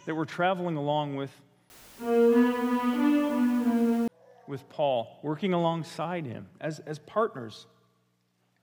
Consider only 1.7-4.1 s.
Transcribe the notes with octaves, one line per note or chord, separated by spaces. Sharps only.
A#3
B3
B3
D4
B3
A#3